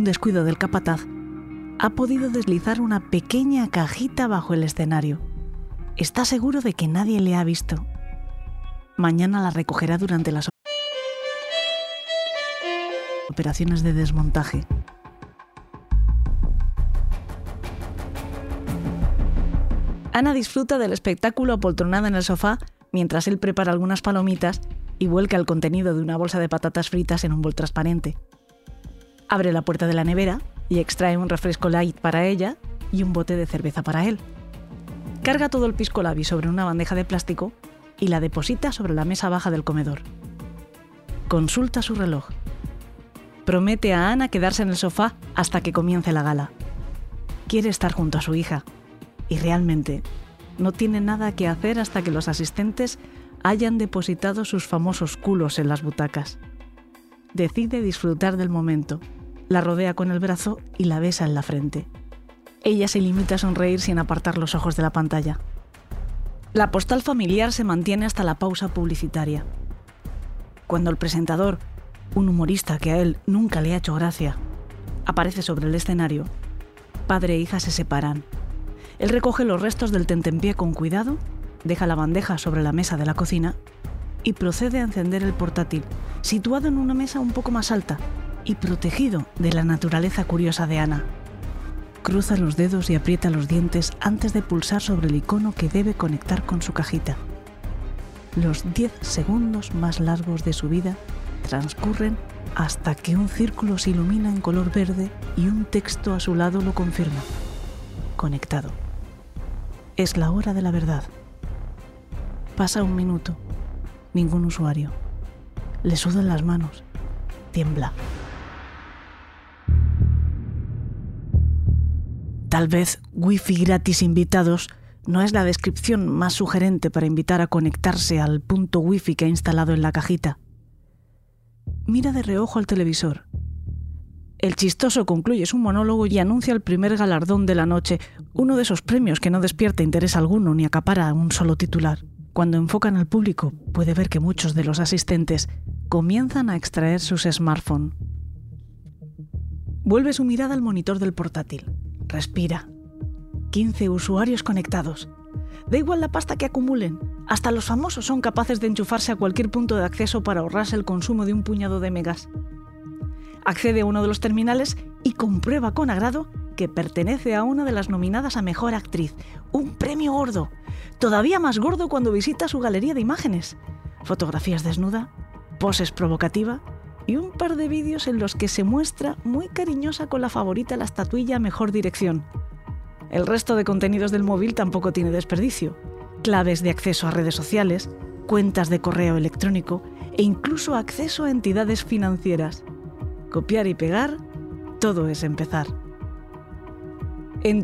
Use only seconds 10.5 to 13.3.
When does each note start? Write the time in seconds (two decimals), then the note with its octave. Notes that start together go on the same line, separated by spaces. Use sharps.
10.66 D5
10.93 C5
11.22 D5
11.50 E5
12.07 E5
12.35 D5
12.63 F4
12.91 C5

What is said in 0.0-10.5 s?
descuido del capataz, ha podido deslizar una pequeña cajita bajo el escenario. Está seguro de que nadie le ha visto. Mañana la recogerá durante las